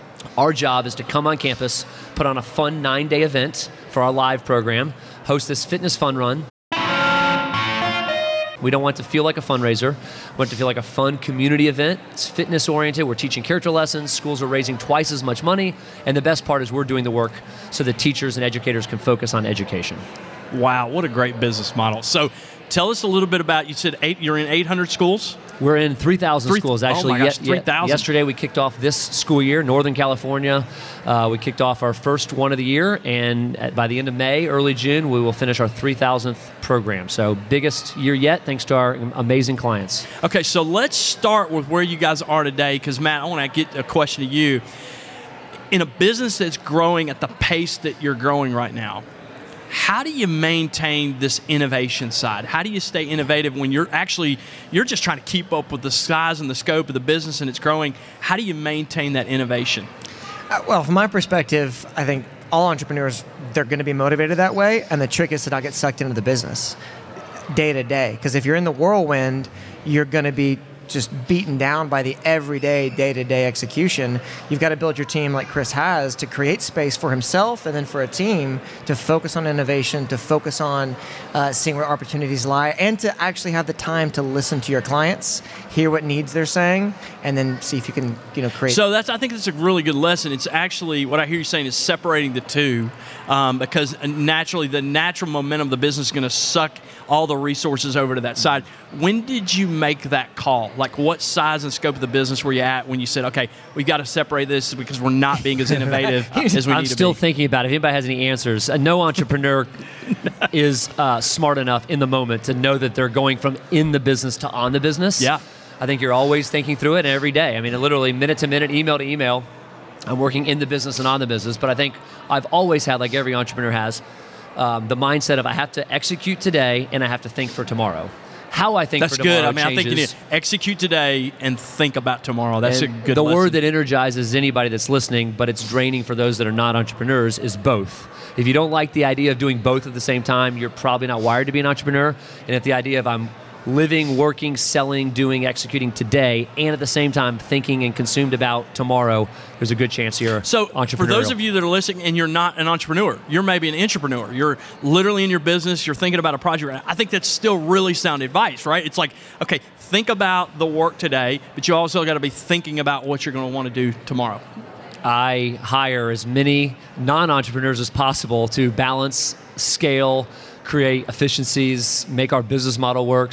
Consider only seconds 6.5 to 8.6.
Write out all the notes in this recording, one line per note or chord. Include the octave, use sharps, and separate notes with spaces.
F#3 E4
F3 C#4
A2
F4
D#5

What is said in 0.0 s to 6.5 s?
our job is to come on campus, put on a fun nine-day event for our live program, host this fitness fun run.